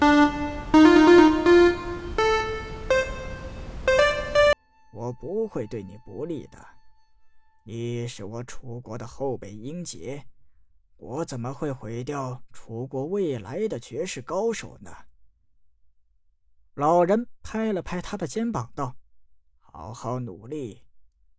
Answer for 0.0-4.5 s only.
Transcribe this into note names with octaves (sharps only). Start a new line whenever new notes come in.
D4
D#4
F4
D#4
F4
D#4
F4
A4
C5
C5
D5
D5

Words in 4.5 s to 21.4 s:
我不会对你不利的。你是我楚国的后辈英杰，我怎么会毁掉楚国未来的绝世高手呢？”老人拍了拍他的肩膀，道：“好好努力，